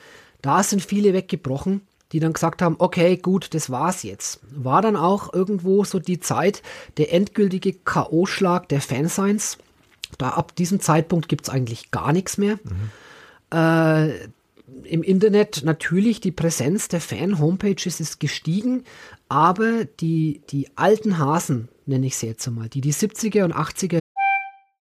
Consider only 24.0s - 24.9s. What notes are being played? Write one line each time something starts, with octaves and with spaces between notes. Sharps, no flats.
G5